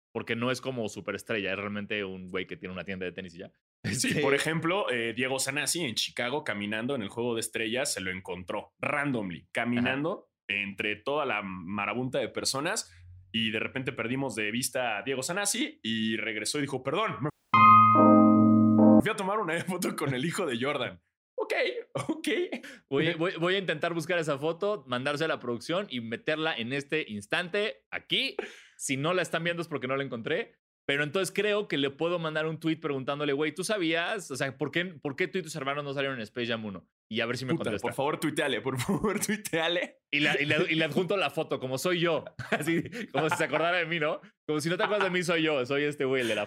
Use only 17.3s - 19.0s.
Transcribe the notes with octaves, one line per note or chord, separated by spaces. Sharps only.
A2 C6 D#6
A3 C4 D#4
A2
A3 C4 D#4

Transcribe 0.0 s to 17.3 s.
Porque no es como superestrella, es realmente un güey que tiene una tienda de tenis y ya. Sí, este por ejemplo, Diego Sanasi en Chicago caminando en el juego de estrellas se lo encontró randomly, caminando entre toda la marabunta de personas y de repente perdimos de vista a Diego Sanasi y regresó y dijo, perdón, me